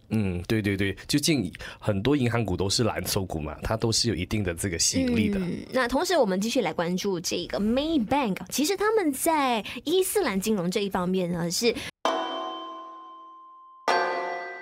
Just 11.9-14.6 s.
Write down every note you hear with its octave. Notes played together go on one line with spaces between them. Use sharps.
E4 F#4 C6
F3 F#3 D4 G6 B6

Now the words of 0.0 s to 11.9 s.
嗯，对对对，究竟很多银行股都是蓝筹股嘛，它都是有一定的这个吸引力的。嗯，那同时我们继续来关注这个 Maybank，其实他们在伊斯兰金融这一方面呢是